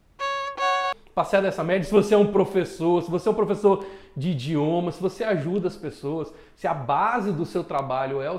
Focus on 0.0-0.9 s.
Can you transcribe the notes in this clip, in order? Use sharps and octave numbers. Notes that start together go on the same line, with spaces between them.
C#5
C#5 F#5